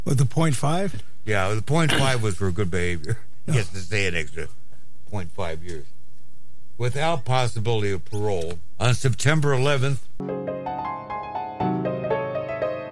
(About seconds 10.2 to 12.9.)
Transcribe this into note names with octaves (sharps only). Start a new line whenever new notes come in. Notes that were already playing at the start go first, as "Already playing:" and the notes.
Already playing: C#3 F#3
G#4 C5
C5 D#5
F#5 A5
A5
G#5 C6
G#5 C6
G#5
F#5 A5
C3 D#3 F#3 F#5 A5
C5 D#5
D#5
A4 C#5
D#5
E5
C5 D#5